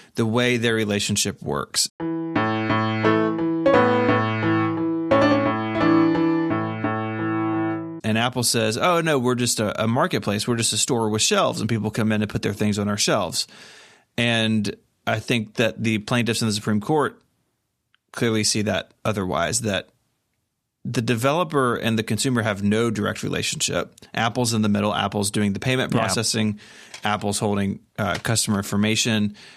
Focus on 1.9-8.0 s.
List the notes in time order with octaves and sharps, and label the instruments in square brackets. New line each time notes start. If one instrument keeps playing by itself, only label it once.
[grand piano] E3
A2
A2
E3 A3
E3
C#4
A2 B3
A2
E3
E3
A2 C#4
D4
C#4
A2
E4
E3 D4
E3
A2
A2
E3
E3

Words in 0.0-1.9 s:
the way their relationship works.